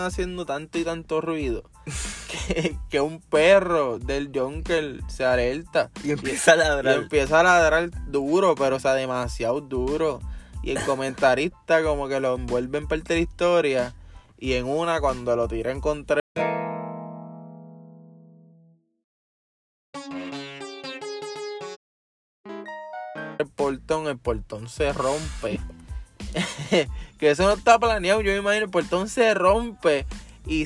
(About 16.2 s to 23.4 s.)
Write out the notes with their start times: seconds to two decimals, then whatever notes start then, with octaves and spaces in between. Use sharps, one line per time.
16.36 E3 G#3 A#3 A4
19.94 C#4
20.11 F2
20.32 C#3
20.60 G4
20.84 C4
21.01 G#4
21.22 G#4
21.36 G#4
21.61 F#3
22.45 G#3 E4 G4
22.66 D#5 A#5 A#6
22.93 F#5
23.15 D#3 A3 C#4 G6